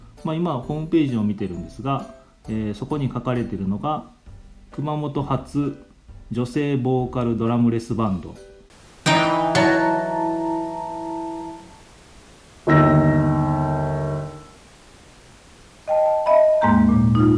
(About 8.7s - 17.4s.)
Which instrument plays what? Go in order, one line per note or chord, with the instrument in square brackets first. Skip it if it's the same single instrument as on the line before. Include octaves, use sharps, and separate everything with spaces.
[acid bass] E3 [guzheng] D#4 D#5 G5
[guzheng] F#3 [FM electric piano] E4 A5 A#5
[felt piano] G1 D#2 D#4 E6 A#6
[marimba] D#5 G5 A5
A5
D#5 E5 A5 B5
D#2 G#2 G#3 A#3 A#5 G6
A#2
D#4 F4